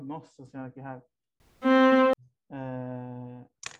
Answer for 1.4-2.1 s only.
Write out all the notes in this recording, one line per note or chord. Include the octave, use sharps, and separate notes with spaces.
C4